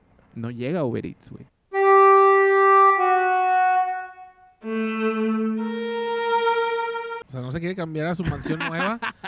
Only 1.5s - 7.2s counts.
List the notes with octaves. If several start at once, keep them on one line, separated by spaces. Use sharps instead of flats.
G4
F#4
A3
A#4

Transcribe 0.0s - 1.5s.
No llega Uber Eats, güey.